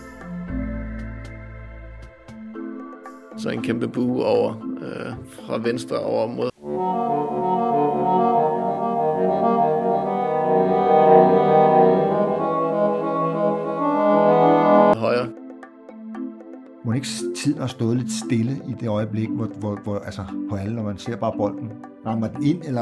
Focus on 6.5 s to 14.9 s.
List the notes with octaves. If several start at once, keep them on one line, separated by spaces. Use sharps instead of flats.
D2
F#3
A#3
D3
D2
F#3
A#3
D3
D2
F#3
A#3
D#3
F#2
G3
A#3
D#3
F#2
G3
A#3
D#3
F#2
G3
B3
D#3
F#2
G3
B3
D#3
F#2
G3
B3
D#3
F#2
G3
E3
G#3
E3
C#4
E3
G#3
E3
C#4
E3
G#3
E3
C#4
D4
G#3
E3
B3
D4
G#3
E3